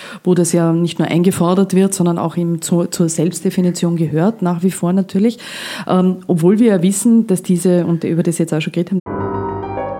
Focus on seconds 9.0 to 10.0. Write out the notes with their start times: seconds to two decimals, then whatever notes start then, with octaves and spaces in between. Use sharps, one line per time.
9.06 G#1 G2 D#3 G3 B5
9.20 A#5
9.34 A#5
9.49 A#5
9.63 G5
9.77 C#5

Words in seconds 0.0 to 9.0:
wo das ja nicht nur eingefordert wird, sondern auch eben zu, zur Selbstdefinition gehört, nach wie vor natürlich. Ähm, obwohl wir ja wissen, dass diese, und über das jetzt auch schon geredet haben,